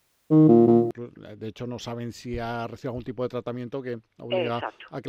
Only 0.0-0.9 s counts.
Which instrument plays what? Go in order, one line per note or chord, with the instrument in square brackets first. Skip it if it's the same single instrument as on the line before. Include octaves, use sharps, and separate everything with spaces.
[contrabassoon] D#3
A#2
A#2